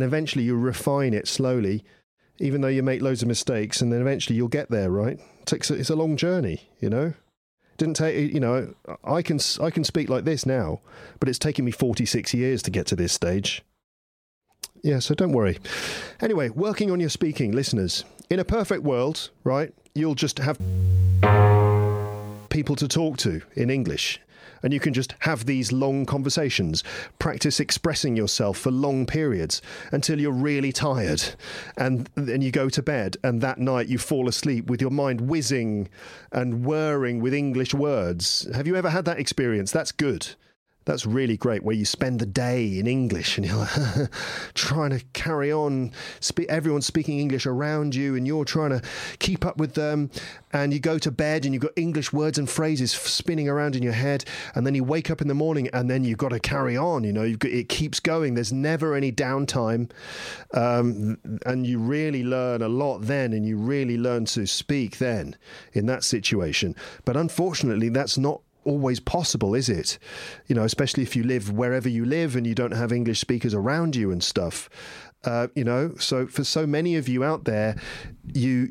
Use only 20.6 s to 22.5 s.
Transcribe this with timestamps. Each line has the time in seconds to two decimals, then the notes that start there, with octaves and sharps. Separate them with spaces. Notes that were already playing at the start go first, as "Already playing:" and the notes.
Already playing: F#2
21.23 G#2